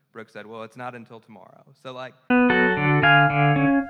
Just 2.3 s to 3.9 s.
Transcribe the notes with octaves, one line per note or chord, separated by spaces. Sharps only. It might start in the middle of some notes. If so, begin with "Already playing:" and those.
Already playing: B3
F#3 F#4 A4
D3
D3 F5 G#5
D3
C#4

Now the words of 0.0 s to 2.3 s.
Brooks said, "Well, it's not until tomorrow." So like